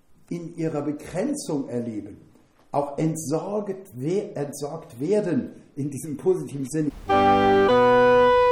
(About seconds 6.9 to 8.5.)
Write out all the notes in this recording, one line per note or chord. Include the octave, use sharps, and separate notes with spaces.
G2 G3 B3 G4
B2 B3 B4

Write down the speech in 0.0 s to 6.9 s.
in ihrer Begrenzung erleben, auch entsorgt, entsorgt werden in diesem positiven Sinne.